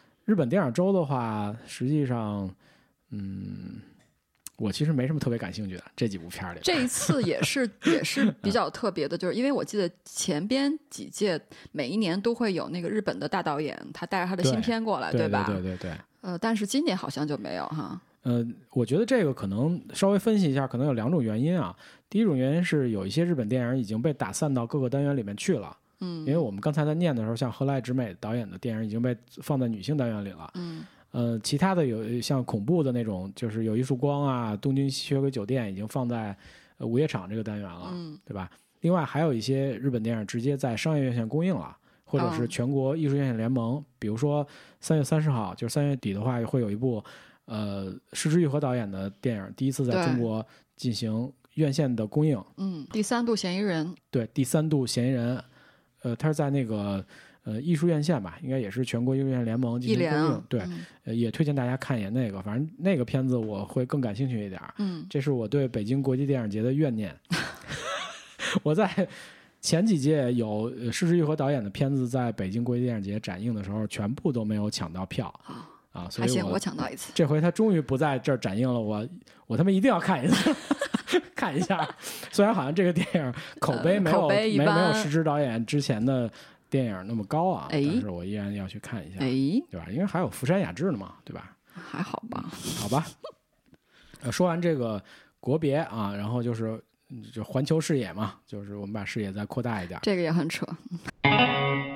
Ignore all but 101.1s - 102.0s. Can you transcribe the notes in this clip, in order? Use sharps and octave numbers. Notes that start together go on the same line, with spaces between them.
C#3
G#3
B3
C#3